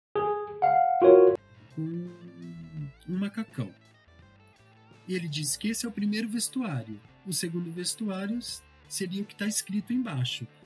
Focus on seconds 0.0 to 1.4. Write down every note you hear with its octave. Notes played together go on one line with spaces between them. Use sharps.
G#4
F5 F#5
F4 F#4 A#4 C#5